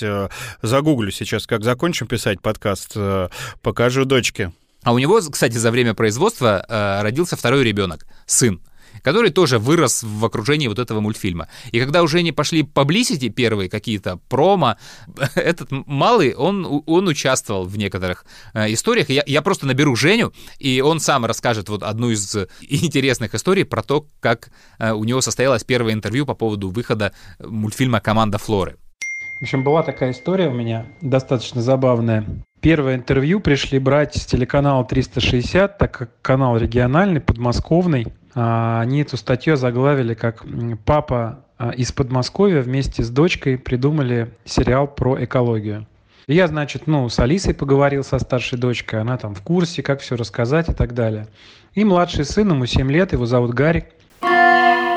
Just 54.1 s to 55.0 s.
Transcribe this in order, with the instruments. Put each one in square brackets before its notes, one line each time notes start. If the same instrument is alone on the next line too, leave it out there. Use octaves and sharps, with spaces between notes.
[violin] B3 [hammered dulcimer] F4 [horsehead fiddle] F5 [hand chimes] C#6 A6